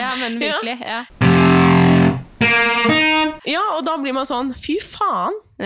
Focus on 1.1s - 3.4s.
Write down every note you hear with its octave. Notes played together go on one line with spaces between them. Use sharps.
F2 C3
A#3
D#4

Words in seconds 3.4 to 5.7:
Ja, og da blir man sånn fy faen.